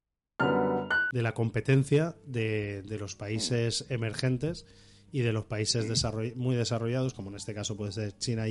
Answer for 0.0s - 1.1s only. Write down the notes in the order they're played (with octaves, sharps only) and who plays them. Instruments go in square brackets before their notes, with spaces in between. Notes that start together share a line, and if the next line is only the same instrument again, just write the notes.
[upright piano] F#2 D3 G3 B3 F6
F#6